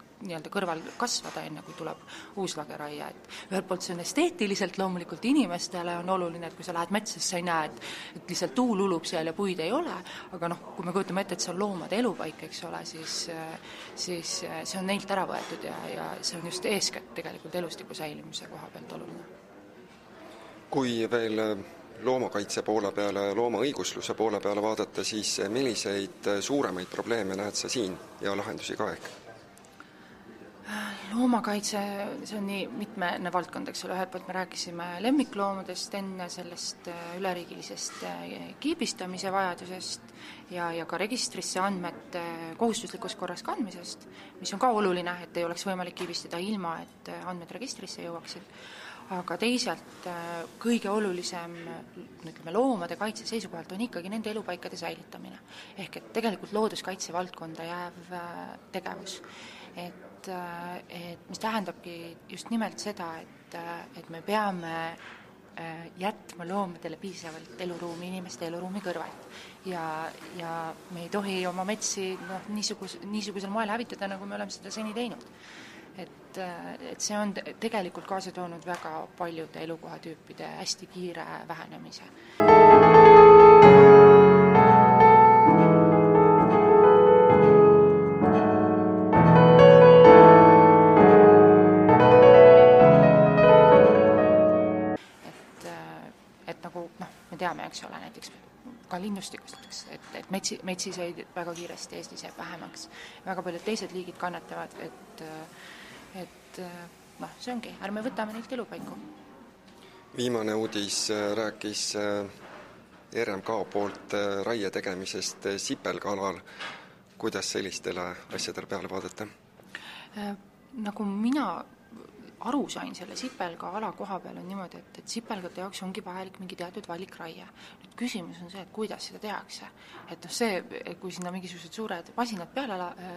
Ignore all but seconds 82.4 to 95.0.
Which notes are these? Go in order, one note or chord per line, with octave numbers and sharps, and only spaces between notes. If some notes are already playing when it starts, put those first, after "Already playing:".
Already playing: G#2 E3 A3 G#4 E5
A4
A2 E3 A3 G#4
G#4
A4
G#4
G#4
A4
F#2 C#3 F#3 A3 G#4
B2 G#3 A4
A4
G#2 E3 G#3
G#4
A4
A2 F#3 A3 G#4
G#4
A4
B4
A4
F#2 C#3 E3 G#3 G#4
G#2 F#3 A3
E2 B2 A3 A4
B4
C#5
B4
G#2 E3 A3 A4
G#2 D#3 F#3 G#4
B2 A3 A4
B4
B4
C#5
E5
F#5
E2 C#3 G#3 E5
D#5
D#5
D#5
B4
A4
B4
G#2 F#3 A3 C#5
C#5
D#5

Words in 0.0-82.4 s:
nii-öelda kõrval kasvada, enne kui tuleb uus lageraie, et ühelt poolt see on esteetiliselt loomulikult inimestele on oluline, et kui sa lähed metsa, siis sa ei näe, et et lihtsalt tuul ulub seal ja puid ei ole, aga noh, kui me kujutame ette, et see on loomade elupaik, eks ole, siis siis see on neilt ära võetud ja, ja see on just eeskätt tegelikult elustiku säilimise koha pealt oluline. kui veel loomakaitse poole peale, loomaõigusluse poole peale vaadata, siis milliseid suuremaid probleeme näed sa siin ja lahendusi ka ehk? Loomakaitse, see on nii mitmene valdkond, eks ole, ühelt poolt me rääkisime lemmikloomadest, enne sellest äh, üleriigilisest äh, kiibistamise vajadusest ja, ja ka registrisse andmete kohustuslikus korras kandmisest, mis on ka oluline, et ei oleks võimalik kiibistada ilma, et äh, andmed registrisse jõuaksid, aga teisalt kõige olulisem, ütleme, loomade kaitse seisukohalt on ikkagi nende elupaikade säilitamine. ehk et tegelikult looduskaitse valdkonda jääv tegevus et, äh, et mis tähendabki just nimelt seda, et, äh, et me peame äh, jätma loomadele piisavalt eluruumi inimeste eluruumi kõrvalt. ja, ja me ei tohi oma metsi noh, niisugus-, niisugusel moel hävitada, nagu me oleme seda seni teinud. et, et see on tegelikult kaasa toonud väga paljude elukohatüüpide hästi kiire vähenemise.